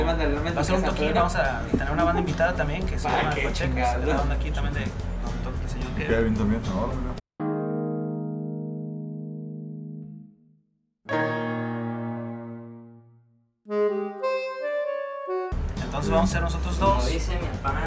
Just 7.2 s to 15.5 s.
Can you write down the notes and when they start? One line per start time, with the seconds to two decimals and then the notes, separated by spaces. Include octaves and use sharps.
7.40 D#3 G#3 A#3
11.09 A#2 D#3 D#4 C#5
13.68 G#3
13.89 G4
14.22 C5
14.62 D5
14.86 C#5
15.28 F#4